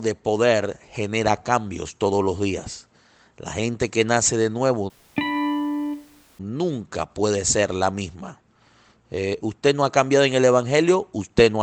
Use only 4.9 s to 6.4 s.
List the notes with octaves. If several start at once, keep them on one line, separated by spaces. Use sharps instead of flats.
D4 B5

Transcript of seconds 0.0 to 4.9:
de poder genera cambios todos los días. La gente que nace de nuevo